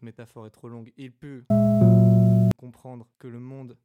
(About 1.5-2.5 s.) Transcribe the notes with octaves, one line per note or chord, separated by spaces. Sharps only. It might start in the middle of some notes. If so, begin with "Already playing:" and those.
Already playing: A#2 G#3 E5
A#2 F#3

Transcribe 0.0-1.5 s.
métaphore est trop longue. Il put